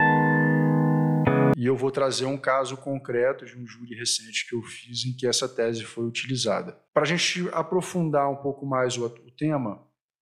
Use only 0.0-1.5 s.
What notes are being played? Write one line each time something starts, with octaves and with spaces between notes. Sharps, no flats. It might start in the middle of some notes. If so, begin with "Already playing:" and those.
Already playing: D#3 G#3 B3 A5
C#3 E3 G#3 B3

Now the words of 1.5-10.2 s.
E eu vou trazer um caso concreto de um júri recente que eu fiz em que essa tese foi utilizada. Para a gente aprofundar um pouco mais o, o tema,